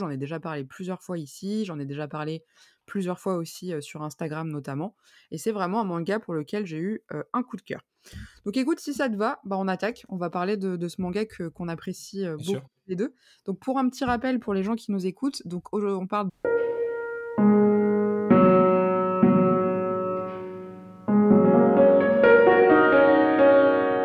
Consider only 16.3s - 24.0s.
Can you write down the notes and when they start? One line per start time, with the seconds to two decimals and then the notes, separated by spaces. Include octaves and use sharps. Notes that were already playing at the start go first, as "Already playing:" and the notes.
16.45 A#4
17.38 G#3
18.30 F#3
19.23 F#3
21.08 G#3
21.30 F#3
21.45 C#4
21.54 A#3
21.77 C#4
22.00 C#5
22.23 A#4
22.47 F#4
22.70 D#4
22.92 C#4
23.39 C#4